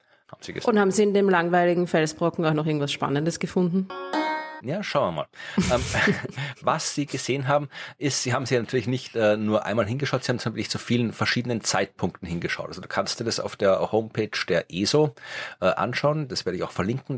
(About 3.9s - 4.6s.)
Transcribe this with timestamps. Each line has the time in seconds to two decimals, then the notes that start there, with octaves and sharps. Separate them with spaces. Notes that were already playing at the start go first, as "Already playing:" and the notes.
Already playing: F#3 C#4
4.13 D#4